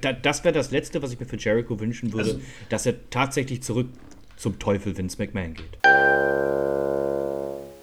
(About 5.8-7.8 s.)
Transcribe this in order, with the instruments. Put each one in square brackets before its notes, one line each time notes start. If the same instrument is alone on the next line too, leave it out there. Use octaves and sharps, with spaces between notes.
[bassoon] C#2 [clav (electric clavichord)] G5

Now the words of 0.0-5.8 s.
das wäre das Letzte, was ich mir für Jericho wünschen würde, Also- dass er tatsächlich zurück zum Teufel Vince McMahon geht.